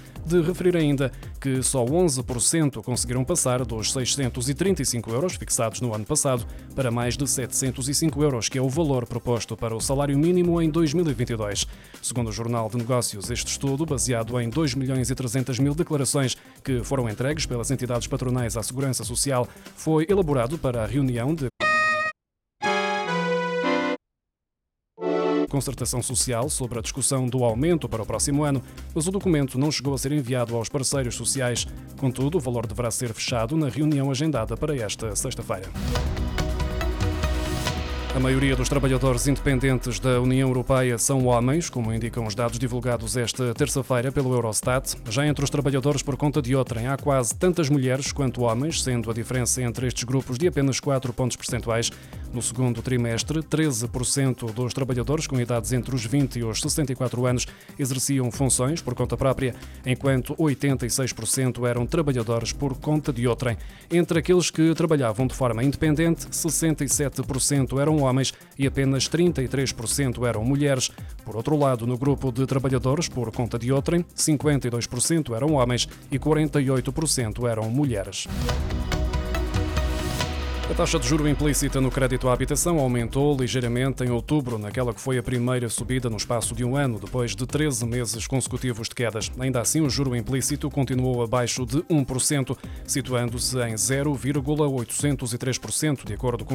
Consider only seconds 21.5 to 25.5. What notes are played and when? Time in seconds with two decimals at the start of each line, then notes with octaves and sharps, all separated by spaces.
21.60 D#5
22.62 G3 F#4 G#4 G#5
23.07 F3 B4
23.63 C4 D4 F4
25.00 F3 D4 F#4 A4 E5